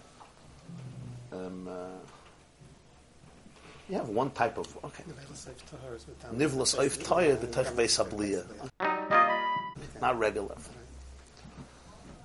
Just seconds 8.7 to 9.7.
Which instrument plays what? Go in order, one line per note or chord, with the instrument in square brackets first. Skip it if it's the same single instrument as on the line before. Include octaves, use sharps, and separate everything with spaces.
[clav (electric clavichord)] F#3 G3 D#4
[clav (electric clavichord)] G3 A#3 F4 [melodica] D#5
[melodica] B5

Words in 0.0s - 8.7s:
Um, uh, you have one type of okay. Nivlas oif toya the tech beis habliya,